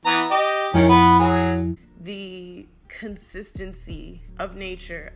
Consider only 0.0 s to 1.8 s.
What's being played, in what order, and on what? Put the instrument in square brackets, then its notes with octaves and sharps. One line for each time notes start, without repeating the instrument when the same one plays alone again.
[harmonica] E3 B3 A#5
G4 D#5
[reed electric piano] F2 F3 E4 [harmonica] D#3 C#4
[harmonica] B3 B4
F#3 G#4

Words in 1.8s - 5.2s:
the consistency of nature.